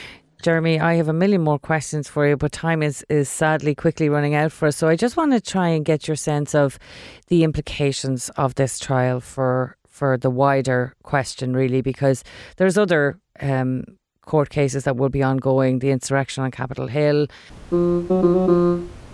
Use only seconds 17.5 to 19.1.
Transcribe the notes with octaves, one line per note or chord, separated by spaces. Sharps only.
F3
F#3
F3
F#3
F3